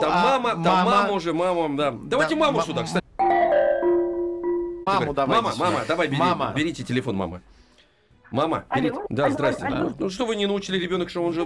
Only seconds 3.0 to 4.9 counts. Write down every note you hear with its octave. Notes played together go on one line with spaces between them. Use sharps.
F4 G5
F5
E5
C#5 D5
F4
F4
F4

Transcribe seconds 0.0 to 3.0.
Там а мама, там мама уже, мама, да. Давайте Да, маму ма- сюда, кстати.